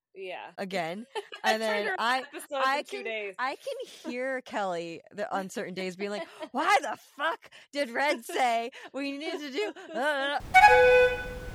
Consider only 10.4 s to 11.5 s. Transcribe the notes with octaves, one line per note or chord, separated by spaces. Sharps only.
F#5
G#5
B4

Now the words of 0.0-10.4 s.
yeah. again and then i I can- days. I can hear Kelly the, on certain days being like, "Why the fuck did Red say we need to do?" uh,"